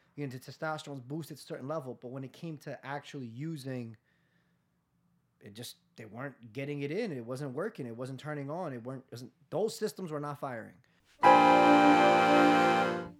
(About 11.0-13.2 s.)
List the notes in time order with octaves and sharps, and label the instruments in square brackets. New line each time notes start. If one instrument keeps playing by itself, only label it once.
[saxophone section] G2 A#2 F3 [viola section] D4 [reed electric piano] C5 G#5 B5 [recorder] G5